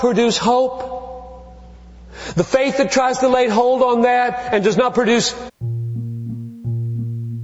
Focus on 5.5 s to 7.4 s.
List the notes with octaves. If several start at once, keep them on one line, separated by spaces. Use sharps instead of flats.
A#2
A#3
A#3
A#2
A#3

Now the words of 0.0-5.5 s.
produce hope, the faith that tries to lay hold on that and does not produce